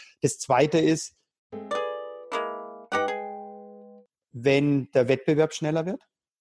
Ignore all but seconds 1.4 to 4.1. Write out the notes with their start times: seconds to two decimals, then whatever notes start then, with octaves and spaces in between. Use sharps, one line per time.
1.52 G#3 A3 C4
1.71 F4 G#4 B4 D5
2.32 G#3 A#3 E4
2.92 G#3 D#4 G4 B4 F#5 G5
3.08 G#4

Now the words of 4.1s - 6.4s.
wenn der Wettbewerb schneller wird.